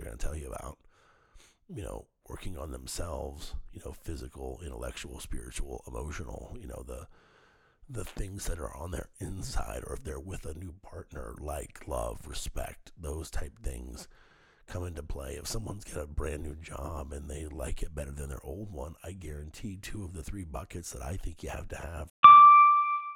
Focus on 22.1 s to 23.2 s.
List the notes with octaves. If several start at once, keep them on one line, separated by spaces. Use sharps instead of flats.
D6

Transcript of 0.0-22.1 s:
going to tell you about. You know, working on themselves, you know, physical, intellectual, spiritual, emotional, you know, the the things that are on their inside, or if they're with a new partner, like love, respect, those type things come into play. If someone's got a brand new job and they like it better than their old one, I guarantee two of the three buckets that I think you have to have